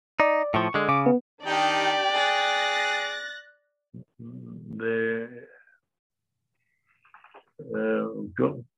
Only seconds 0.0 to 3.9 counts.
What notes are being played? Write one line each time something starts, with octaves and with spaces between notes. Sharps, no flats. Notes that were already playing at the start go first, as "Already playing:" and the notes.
D#4 D5
A2 F3 C#6
D3 G#3
C#3 D6
B3
D#3 D4 D#4 G4 D5 G5
G#4 F#6 A6 A#6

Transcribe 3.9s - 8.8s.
de ¿cómo,